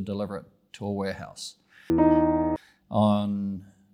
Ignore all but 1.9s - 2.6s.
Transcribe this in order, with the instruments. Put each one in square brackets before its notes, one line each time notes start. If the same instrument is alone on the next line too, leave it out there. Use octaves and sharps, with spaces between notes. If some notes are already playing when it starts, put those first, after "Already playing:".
Already playing: [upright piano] E2
D#4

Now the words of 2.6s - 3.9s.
on